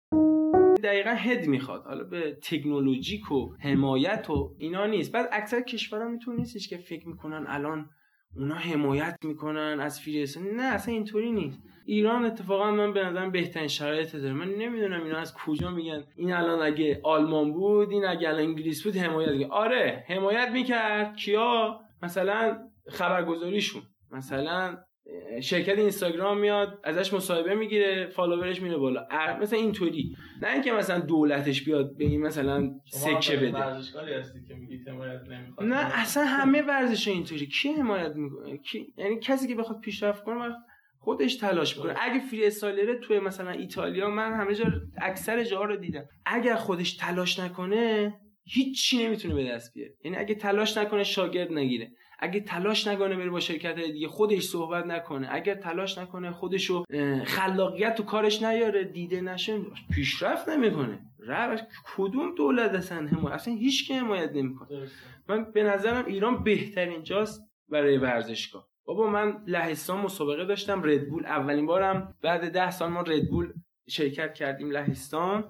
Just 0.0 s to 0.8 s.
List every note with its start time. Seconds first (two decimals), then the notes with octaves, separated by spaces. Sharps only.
0.12 D#4
0.54 F#4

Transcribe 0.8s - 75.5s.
دقیقا هد می‌خواد. حالا به تکنولوژیک و حمایت و اینا نیست. بعد اکثر کشورها میتون نیستش که فکر می‌کنن الان اونا حمایت می‌کنن از فری نه اصلا اینطوری نیست. ایران اتفاقا من به نظرم بهترین شرایط داره. من نمی‌دونم اینا از کجا میگن. این الان اگه آلمان بود این اگه الان انگلیس بود حمایت آره حمایت می‌کرد. کیا؟ مثلا خبرگزاریشون. مثلا شرکت اینستاگرام میاد ازش مصاحبه می‌گیره فالوورش میره بالا. مثلا اینطوری. نه اینکه مثلا دولتش بیاد به این مثلا سکه بده. هستی که نه اصلا همه ورزش اینطوری. کی حمایت می‌کنه؟ کی؟ یعنی کسی که بخواد پیشرفت کنه خودش تلاش می‌کنه اگه فری استایلره توی مثلا ایتالیا من همه جا اکثر جاها رو دیدم. اگر خودش تلاش نکنه هیچی نمی‌تونه به دست بیاره. یعنی اگه تلاش نکنه شاگرد نگیره. اگه تلاش نکنه بره با شرکت دیگه خودش صحبت نکنه. اگر تلاش نکنه خودشو خلاقیت تو کارش نیاره دیده نشه پیشرفت نمی‌کنه. روش کدوم دولت اصلا حمایت؟ اصلا هیچ که حمایت نمی‌کنه. من به نظرم ایران بهترین جاست برای ورزشگاه. بابا من لهستان مسابقه داشتم ردبول اولین بارم بعد ده سال ما ردبول شرکت کردیم لهستان